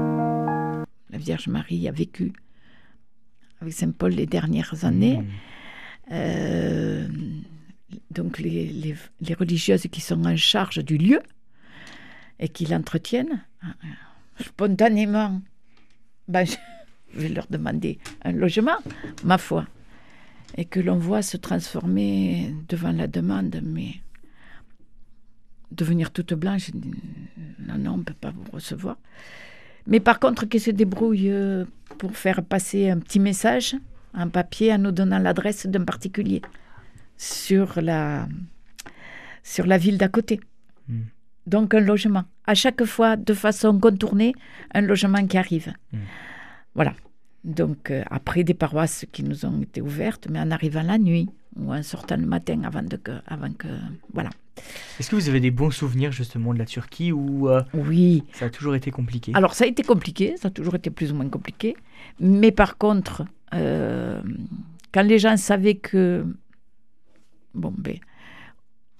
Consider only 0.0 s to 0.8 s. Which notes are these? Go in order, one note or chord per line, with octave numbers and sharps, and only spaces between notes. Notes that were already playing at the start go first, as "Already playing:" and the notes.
Already playing: D#3 A#3
F5
G#5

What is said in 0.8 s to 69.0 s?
la Vierge Marie a vécu avec Saint Paul les dernières années, Hmm. euh, donc les, les- les religieuses qui sont en charge du lieu et qui l'entretiennent, euh, spontanément, ben, je vais leur demander un logement, ma foi, et que l'on voit se transformer devant la demande, mais devenir toute blanche, dis, non, non, on ne peut pas vous recevoir. Mais par contre, qu'ils se débrouillent euh, pour faire passer un petit message, un papier, en nous donnant l'adresse d'un particulier sur la, sur la ville d'à côté. Mm. Donc un logement. À chaque fois, de façon contournée, un logement qui arrive. Mm. Voilà. Donc, euh, après des paroisses qui nous ont été ouvertes, mais en arrivant la nuit ou en sortant le matin avant, de que, avant que. Voilà. Est-ce que vous avez des bons souvenirs justement de la Turquie ou euh, Oui. ça a toujours été compliqué? Alors, ça a été compliqué, ça a toujours été plus ou moins compliqué. Mais par contre, euh, quand les gens savaient que. Bon, ben.